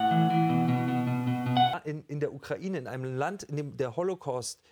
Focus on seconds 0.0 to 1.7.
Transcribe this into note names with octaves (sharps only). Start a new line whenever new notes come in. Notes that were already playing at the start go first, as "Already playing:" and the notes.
Already playing: A2 F#5
E3
E3
B2
B2
B2
B2
B2
B2
F#5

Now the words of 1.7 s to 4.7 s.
in, in der Ukraine, in einem Land, in dem der Holocaust,